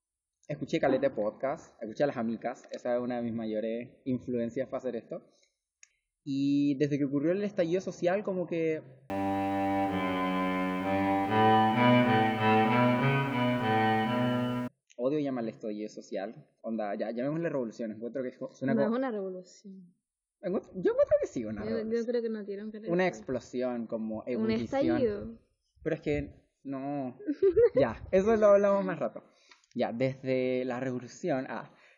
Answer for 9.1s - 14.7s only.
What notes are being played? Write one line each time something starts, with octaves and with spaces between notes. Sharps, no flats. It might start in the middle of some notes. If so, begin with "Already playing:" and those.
Already playing: G2
F#2
G2
A2
B2
A2
A2
B2
C#3
B2
A2
B2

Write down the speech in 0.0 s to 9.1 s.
escuché caleta de podcast, escuché a las amigas, esa es una de mis mayores influencias para hacer esto. Y desde que ocurrió el estallido social, como que